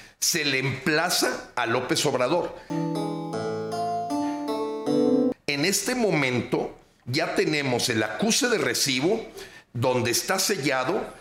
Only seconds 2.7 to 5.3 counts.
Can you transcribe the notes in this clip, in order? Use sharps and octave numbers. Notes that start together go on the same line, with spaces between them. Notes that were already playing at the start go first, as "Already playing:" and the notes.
Already playing: E3 D4
G#3
A2
F4
D4
A3
D3 B3
C4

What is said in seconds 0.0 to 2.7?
se le emplaza a López Obrador.